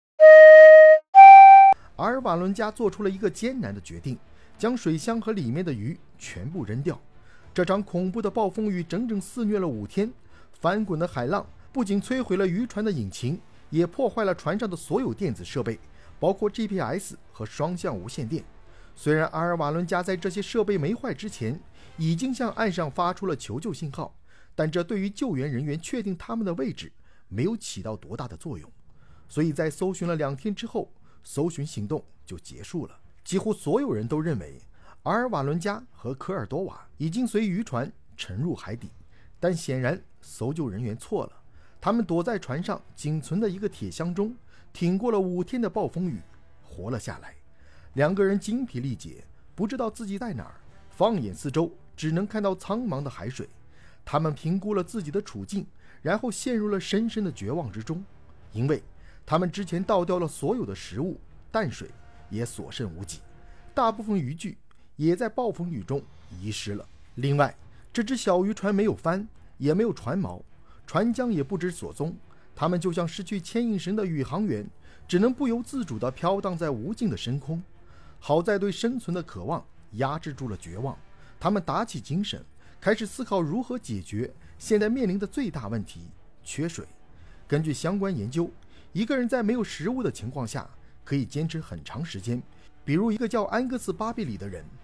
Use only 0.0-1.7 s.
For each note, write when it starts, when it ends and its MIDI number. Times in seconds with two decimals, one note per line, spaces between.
0.20 0.93 75
1.15 1.70 79